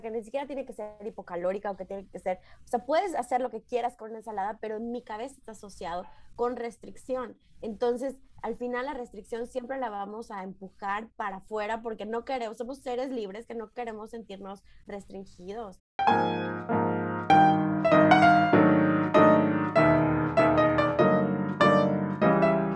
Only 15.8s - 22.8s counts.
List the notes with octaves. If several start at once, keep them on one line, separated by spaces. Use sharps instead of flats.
G5
G#2 F3 A#3 G#5
G#2 F3 A#3
G#1 G2 D#3 G5
E5
G#1 G2 D#3 D#5
F#5
F5
G#2 D#3 F#3 A3 D4
G#2 D#3 F#3 A3 D4 D#5
E1 D#2 D#3 E5
E1 D#2 D#3 E5
D#5
D5
G2 D3 F#3 A#3 D#4 D#5
G2 D3 F#3 A#3 D#4 D5
C#2 C#3 E3 G3 D#5
E5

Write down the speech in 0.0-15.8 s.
que ni siquiera tiene que ser hipocalórica o que tiene que ser, o sea, puedes hacer lo que quieras con una ensalada, pero en mi cabeza está asociado con restricción. Entonces, al final la restricción siempre la vamos a empujar para afuera porque no queremos, somos seres libres que no queremos sentirnos restringidos,